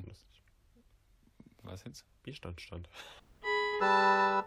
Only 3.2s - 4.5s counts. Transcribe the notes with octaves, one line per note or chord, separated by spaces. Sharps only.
G#4 B5
G3 B4 A5 E6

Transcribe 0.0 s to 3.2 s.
Lustig. Was jetzt? Bierstand stand.